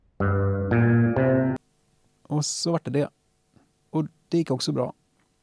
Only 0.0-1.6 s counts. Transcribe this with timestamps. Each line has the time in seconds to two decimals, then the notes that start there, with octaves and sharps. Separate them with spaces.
0.20 G2
0.71 A#2
1.16 C3